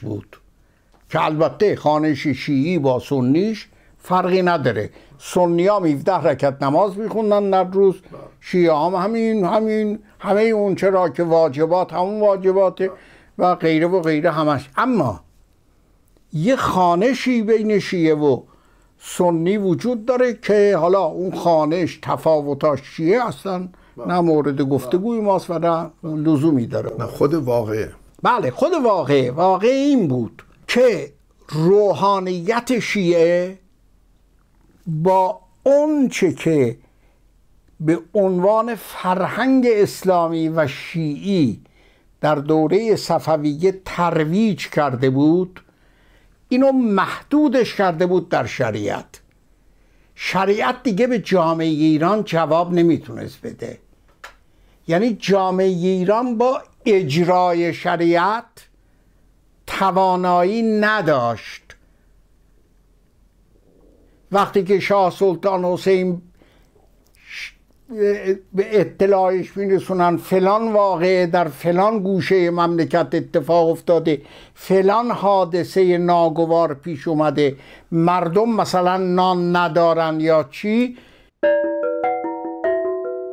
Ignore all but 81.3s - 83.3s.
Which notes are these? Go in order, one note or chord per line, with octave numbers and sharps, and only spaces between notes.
E4 D5
E4
B4
B4 F#5
E4
E4
F#4 E5
F#4
B4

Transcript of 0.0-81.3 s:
بود که البته خانش شیعی با سنیش فرقی نداره. سنی ها 17 رکت نماز میخوندن در روز. شیعه هم همین همین همه اون چرا که واجبات همون واجباته و غیره و غیره همش. اما یه خانشی بین شیعه و سنی وجود داره که حالا اون خانش تفاوتاش شیعه اصلا؟ نه مورد گفتگوی ماست و نه لزومی داره. نه خود واقعه. بله خود واقعه. واقع این بود که روحانیت شیعه با اونچه که به عنوان فرهنگ اسلامی و شیعی در دوره صفویه ترویج کرده بود اینو محدودش کرده بود در شریعت. شریعت دیگه به جامعه ایران جواب نمی‌تونست بده. یعنی جامعه ایران با اجرای شریعت توانایی نداشت. وقتی که شاه سلطان حسین به اطلاعش میرسونن فلان واقعه در فلان گوشه مملکت اتفاق افتاده فلان حادثه ناگوار پیش اومده مردم مثلا نان ندارن یا چی؟